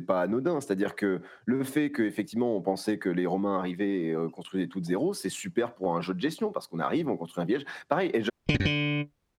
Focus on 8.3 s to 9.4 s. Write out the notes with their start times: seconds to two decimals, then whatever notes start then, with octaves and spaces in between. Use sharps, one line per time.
8.49 D3
8.54 A2
8.60 F#2
8.65 D3